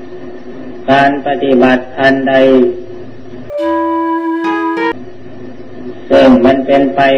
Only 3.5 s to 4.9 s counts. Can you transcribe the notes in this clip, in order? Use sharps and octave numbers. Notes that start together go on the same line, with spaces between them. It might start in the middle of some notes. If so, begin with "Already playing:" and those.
Already playing: D5
E4
G#4
A#4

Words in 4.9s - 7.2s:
ซึ่งมันเป็นไป